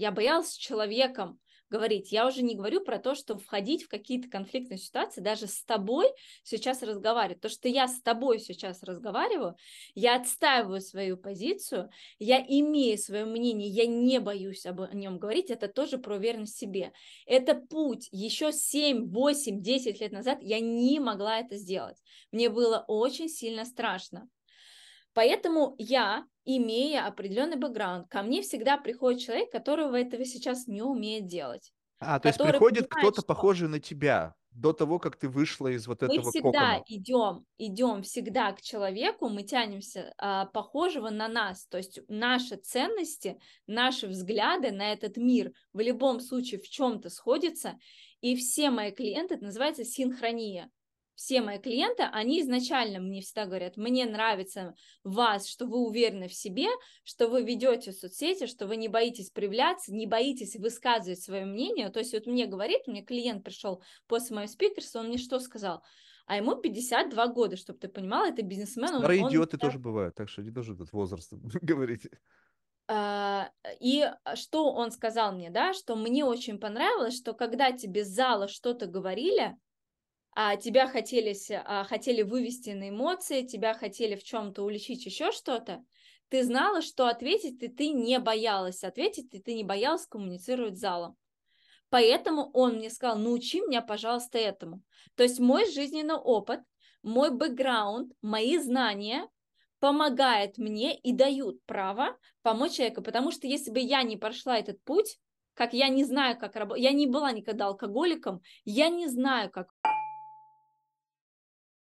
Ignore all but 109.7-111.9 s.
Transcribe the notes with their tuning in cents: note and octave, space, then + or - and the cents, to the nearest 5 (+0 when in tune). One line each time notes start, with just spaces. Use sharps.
A5 -35